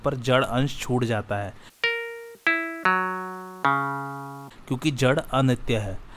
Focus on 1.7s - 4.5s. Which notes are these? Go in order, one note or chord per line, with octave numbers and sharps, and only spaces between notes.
A#4
E4
F#3
C#3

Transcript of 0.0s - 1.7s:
पर जड़ अंश छूट जाता है,